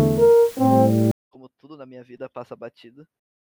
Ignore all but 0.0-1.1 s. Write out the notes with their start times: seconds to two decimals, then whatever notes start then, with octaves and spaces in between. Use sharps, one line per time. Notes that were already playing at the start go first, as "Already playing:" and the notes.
Already playing: E2 D3 A3
0.18 A#4
0.57 A2 G3 C4